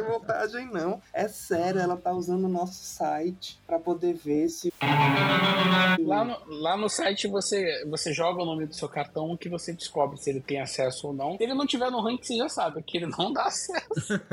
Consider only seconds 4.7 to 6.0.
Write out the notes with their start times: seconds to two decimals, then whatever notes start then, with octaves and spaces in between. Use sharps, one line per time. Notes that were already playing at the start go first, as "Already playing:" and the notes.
4.82 C#3
4.87 D3
5.01 C#3
5.16 G3
5.30 F#3
5.44 G3
5.59 F#3
5.73 F#3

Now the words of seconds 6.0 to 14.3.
O... Lá, no, lá no site você, você joga o nome do seu cartão que você descobre se ele tem acesso ou não. Se ele não tiver no ranking, você já sabe que ele não dá acesso.